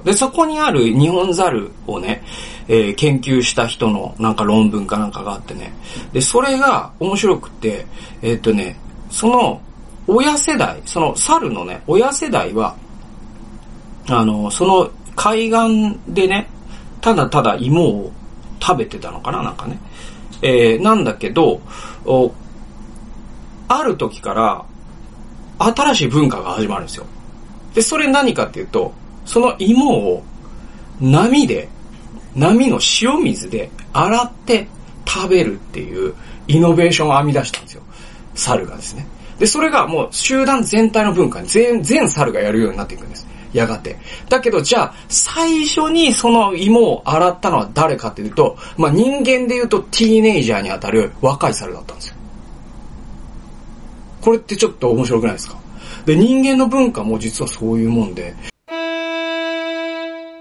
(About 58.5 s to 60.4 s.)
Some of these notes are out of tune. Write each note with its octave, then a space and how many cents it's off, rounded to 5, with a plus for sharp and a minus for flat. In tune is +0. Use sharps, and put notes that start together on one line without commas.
E4 -5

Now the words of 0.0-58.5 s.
で、そこにある日本ザルをね、えー、研究した人のなんか論文かなんかがあってね。で、それが面白くて、えー、っとね、その親世代、その猿のね、親世代は、あの、その海岸でね、ただただ芋を食べてたのかななんかね。えー、なんだけど、ある時から、新しい文化が始まるんですよ。で、それ何かっていうと、その芋を波で、波の塩水で洗って食べるっていうイノベーションを編み出したんですよ。猿がですね。で、それがもう集団全体の文化に全、全猿がやるようになっていくんです。やがて。だけど、じゃあ、最初にその芋を洗ったのは誰かっていうと、まあ、人間で言うとティーネイジャーにあたる若い猿だったんですよ。これってちょっと面白くないですか？で、人間の文化も実はそういうもんで、